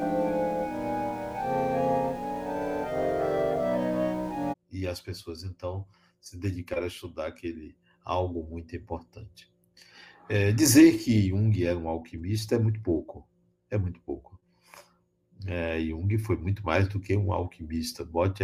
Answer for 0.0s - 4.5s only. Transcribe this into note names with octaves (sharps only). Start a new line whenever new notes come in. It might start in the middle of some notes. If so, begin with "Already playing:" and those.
Already playing: G#2 F3 A3 D4 G5
A5
F#5 G#5
A#2 G3 B3 D#4
F2 C#3 F3 A#3 G5 A5
G#5 A#5
A5
F#2 D3 F#3 B3 G#5 A#5
G5 A5
F2 C3 D#3 D#5 F5
D5 E5
F5
B2 F#3 B3 D#4 D5 E5
C#5 D#5
C#5 D#5
C#3 F#3 A#3 D4 G#5 A#5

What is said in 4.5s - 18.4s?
E as pessoas, então, se dedicaram a estudar aquele algo muito importante. É, dizer que Jung era um alquimista é muito pouco. É muito pouco. É, Jung foi muito mais do que um alquimista. Bote